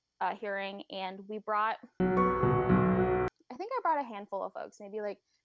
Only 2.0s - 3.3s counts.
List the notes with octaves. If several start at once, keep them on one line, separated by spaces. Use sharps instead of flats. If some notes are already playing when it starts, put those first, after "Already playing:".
Already playing: B1 F#3
B3 C#6
B2
B1
F#3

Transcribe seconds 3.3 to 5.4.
i think i brought a handful of folks maybe like